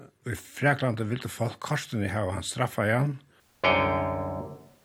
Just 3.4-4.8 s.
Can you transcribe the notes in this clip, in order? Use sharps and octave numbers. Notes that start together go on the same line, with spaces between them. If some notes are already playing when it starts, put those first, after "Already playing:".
C2 F#2 D3 G#4 C#5 G5